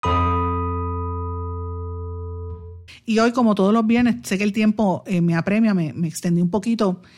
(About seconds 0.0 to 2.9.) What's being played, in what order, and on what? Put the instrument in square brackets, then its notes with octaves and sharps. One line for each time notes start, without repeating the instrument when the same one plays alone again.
[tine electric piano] F2 A4 B5 D#6